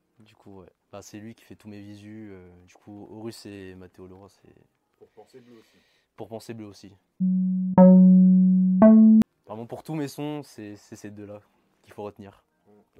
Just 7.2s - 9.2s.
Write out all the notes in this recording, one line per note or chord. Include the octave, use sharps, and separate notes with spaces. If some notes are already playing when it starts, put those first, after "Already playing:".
Already playing: F#3
F#3
A3